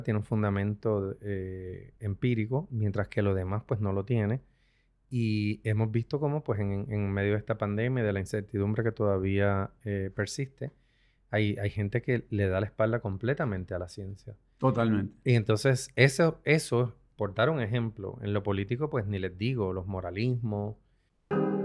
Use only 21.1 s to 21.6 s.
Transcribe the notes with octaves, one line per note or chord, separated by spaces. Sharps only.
D#3 G3 C4 G#4